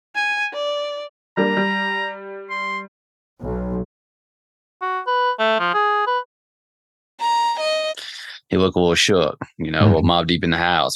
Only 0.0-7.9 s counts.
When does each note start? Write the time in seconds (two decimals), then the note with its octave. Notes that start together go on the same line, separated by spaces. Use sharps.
0.15 G#5
0.54 D5
1.37 G3 A#3 D4 A#5
1.57 G3
2.50 C6
3.40 B1
4.82 F#4
5.07 B4
5.39 A3
5.60 F3
5.74 G#4
6.07 B4
7.20 A#5
7.60 D#5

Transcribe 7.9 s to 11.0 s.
he looked a little shook, you know, well, Mobb Deep in the house.